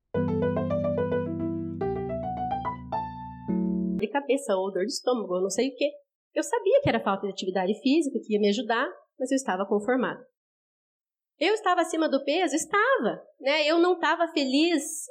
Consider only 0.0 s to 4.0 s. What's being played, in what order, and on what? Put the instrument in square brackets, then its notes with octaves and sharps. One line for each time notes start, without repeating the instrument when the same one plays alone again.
[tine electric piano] G2 E3 G3 B3 [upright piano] B4
[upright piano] A4
B4
C5
D5
D5
B4
B4
E4
E4
[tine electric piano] D2 C3 F#3 B3 [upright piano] G4
[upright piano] G4
E5
F#5
F#5
G5
B5
A5
[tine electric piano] F#3 A3 E4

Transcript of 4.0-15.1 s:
de cabeça, ou dor de estômago, ou não sei o quê. Eu sabia que era falta de atividade física, que ia me ajudar, mas eu estava conformada. Eu estava acima do peso? Estava. Né? Eu não estava feliz,